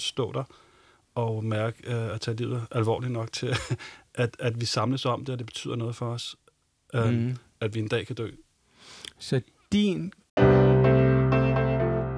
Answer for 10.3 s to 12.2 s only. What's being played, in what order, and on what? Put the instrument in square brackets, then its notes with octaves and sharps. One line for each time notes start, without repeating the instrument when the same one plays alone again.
[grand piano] C2 C3 G3 [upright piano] B3 D4
[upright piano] A3 C4
A3 C4
A3 C4
F3 A3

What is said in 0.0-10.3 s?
stå der og mærke øh, at tage livet alvorligt nok til, at, at vi samles om det, og det betyder noget for os, øh, mm. at vi en dag kan dø. Så din